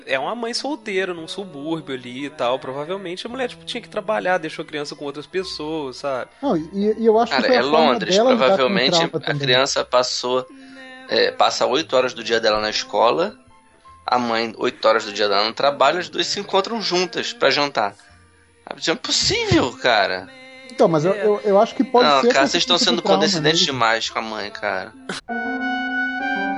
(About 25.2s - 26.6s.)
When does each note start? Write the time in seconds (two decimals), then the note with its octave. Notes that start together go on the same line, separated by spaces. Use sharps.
25.29 A#3 F#5
25.45 C4
25.59 F#5
25.89 F#5
26.20 C#4 G5
26.35 G3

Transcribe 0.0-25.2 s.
É uma mãe solteira num subúrbio ali e tal. Provavelmente a mulher tipo, tinha que trabalhar, deixou a criança com outras pessoas, sabe? Não, e, e eu acho que Cara, foi a é Londres. Provavelmente a também. criança passou. é, passa 8 horas do dia dela na escola. A mãe, 8 horas do dia dela no trabalho. As duas se encontram juntas pra jantar. É impossível, cara. Então, mas eu, eu, eu acho que pode não, ser. cara, vocês estão tipo sendo trauma condescendentes mesmo. demais com a mãe, cara.